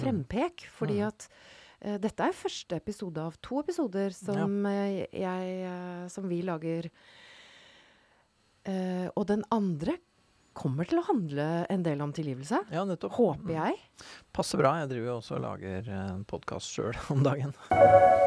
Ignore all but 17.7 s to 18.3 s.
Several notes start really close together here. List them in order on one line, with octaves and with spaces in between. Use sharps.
F#5 E5 C#5